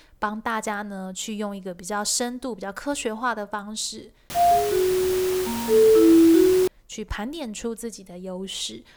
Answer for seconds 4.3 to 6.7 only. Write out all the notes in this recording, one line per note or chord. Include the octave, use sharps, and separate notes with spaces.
F5
G#4
F#4
A#3
A4
E4
F#4